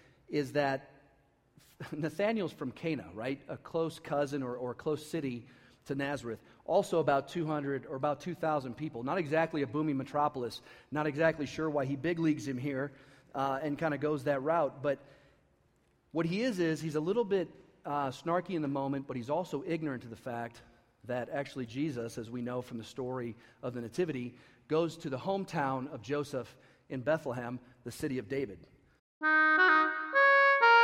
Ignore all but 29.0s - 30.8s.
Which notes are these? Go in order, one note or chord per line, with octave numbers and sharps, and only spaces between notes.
D#4
F#4
D#4
C#5
A#4